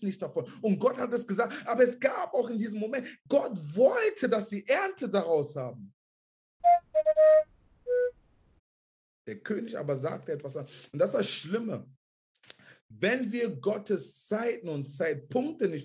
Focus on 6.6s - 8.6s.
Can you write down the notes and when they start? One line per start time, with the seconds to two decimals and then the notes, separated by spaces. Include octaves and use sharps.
6.64 F5
6.95 D#5
7.06 D#5
7.16 D#5
7.88 B4